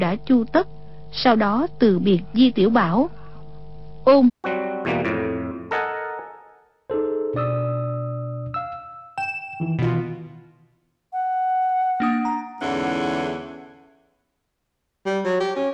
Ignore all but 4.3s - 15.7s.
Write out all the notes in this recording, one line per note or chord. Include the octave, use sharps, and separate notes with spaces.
F#3 G3 C4 F#4
E2 B2 E3 G3 A#3
F2 A2
A4 A#4 D#5 F#5 G#5 A5
D#4 G#4 A4 C5
B2 D4 D5 D#6 E6
F5 E6
G5 E7
D#3 E3 E4
B2 F4
F#5
A#3 D4 D#6
A#5
E2 G#2 D3 E3 C#4 F#5
G3
F#3
G4
C#4